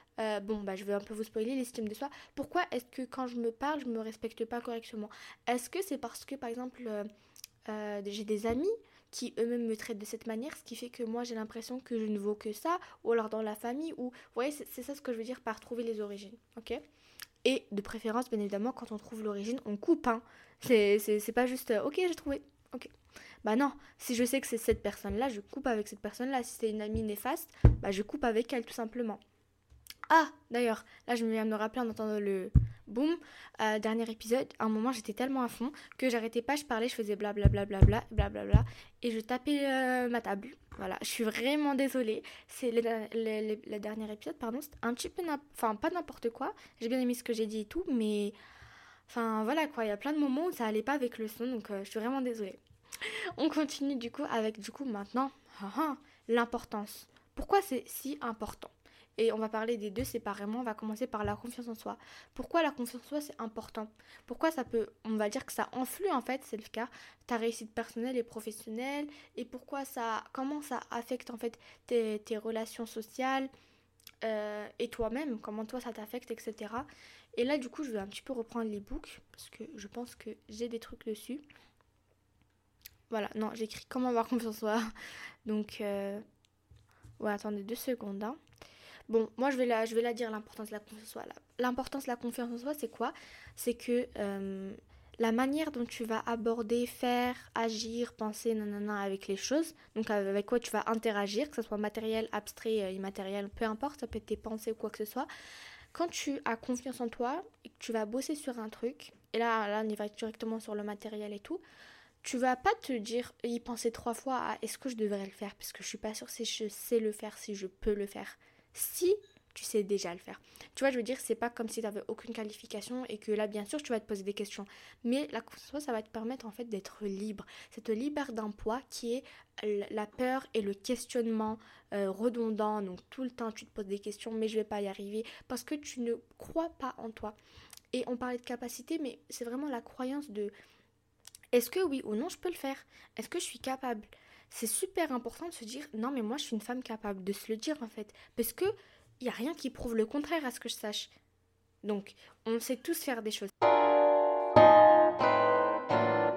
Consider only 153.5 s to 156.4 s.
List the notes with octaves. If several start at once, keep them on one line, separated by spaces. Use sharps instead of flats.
D4 F4 F#4 G#4 A#4 E5
F2 F3 D#4 D#5 G#5 A5
A2 C4 D#4 B4
A2 E3 F#3 A#3 D4 F4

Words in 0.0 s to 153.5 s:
Euh, bon, bah je vais un peu vous spoiler l'estime de soi. Pourquoi est-ce que quand je me parle, je me respecte pas correctement? Est-ce que c'est parce que, par exemple, euh, j'ai des amis qui eux-mêmes me traitent de cette manière, ce qui fait que moi j'ai l'impression que je ne vaux que ça, ou alors dans la famille, ou... Vous voyez, c'est ça ce que je veux dire par trouver les origines, ok? Et de préférence, bien évidemment, quand on trouve l'origine, on coupe. Hein. C'est pas juste euh, ok, j'ai trouvé. Ok. Bah non, si je sais que c'est cette personne-là, je coupe avec cette personne-là. Si c'est une amie néfaste, bah je coupe avec elle tout simplement. Ah, d'ailleurs, là je me viens de me rappeler en entendant le boom, euh, dernier épisode, à un moment j'étais tellement à fond que j'arrêtais pas, je parlais, je faisais blablabla, bla bla bla et je tapais euh, ma table. Voilà, je suis vraiment désolée. C'est le, dernier épisode, pardon, c'est un petit peu, enfin pas n'importe quoi. J'ai bien aimé ce que j'ai dit et tout, mais enfin voilà quoi, il y a plein de moments où ça allait pas avec le son, donc euh, je suis vraiment désolée. On continue du coup avec du coup maintenant ah, ah, l'importance. Pourquoi c'est si important? Et on va parler des deux séparément. On va commencer par la confiance en soi. Pourquoi la confiance en soi c'est important? Pourquoi ça peut, on va dire que ça influe en fait, c'est le cas, ta réussite personnelle et professionnelle. Et pourquoi ça, comment ça affecte en fait tes, relations sociales euh, et toi-même, comment toi ça t'affecte, etc. Et là du coup je vais un petit peu reprendre les books parce que je pense que j'ai des trucs dessus. Voilà, non, j'écris comment avoir confiance en soi. Donc, euh... ouais, attendez deux secondes. Hein. Bon, moi je vais la, je vais la dire l'importance de la confiance en soi. L'importance de la confiance en soi, c'est quoi? C'est que euh, la manière dont tu vas aborder, faire, agir, penser, nanana, avec les choses, donc avec quoi tu vas interagir, que ce soit matériel, abstrait, euh, immatériel, peu importe, ça peut être tes pensées ou quoi que ce soit. Quand tu as confiance en toi et que tu vas bosser sur un truc, et là, là on y va directement sur le matériel et tout, tu vas pas te dire, y penser trois fois à est-ce que je devrais le faire, parce que je suis pas sûre si je sais le faire, si je peux le faire si tu sais déjà le faire. Tu vois, je veux dire, c'est pas comme si tu n'avais aucune qualification et que là, bien sûr, tu vas te poser des questions. Mais la confiance, ça va te permettre en fait d'être libre. C'est te libère d'un poids qui est la peur et le questionnement euh, redondant. Donc tout le temps, tu te poses des questions, mais je vais pas y arriver parce que tu ne crois pas en toi. Et on parlait de capacité, mais c'est vraiment la croyance de est-ce que oui ou non je peux le faire? Est-ce que je suis capable? C'est super important de se dire non mais moi je suis une femme capable de se le dire en fait parce que il y a rien qui prouve le contraire à ce que je sache. Donc, on sait tous faire des choses.